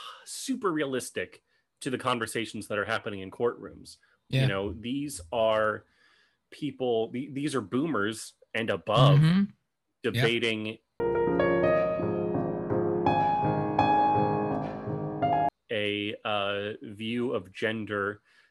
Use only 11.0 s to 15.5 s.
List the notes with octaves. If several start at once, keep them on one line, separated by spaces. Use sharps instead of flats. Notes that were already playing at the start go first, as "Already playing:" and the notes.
Already playing: C#2 C#3 F3 A#4
A#4
C#3 F3
C#5
G#1 D#5
G#2 F3
G#1
G#2 F3
G#1 G#5
G#2 D#3
G#1 G#5
G#2 D#3
G#1
G#2 D#3
G#1 F5
G#5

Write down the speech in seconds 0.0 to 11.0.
super realistic to the conversations that are happening in courtrooms yeah. you know these are people the- these are boomers and above Mhm. debating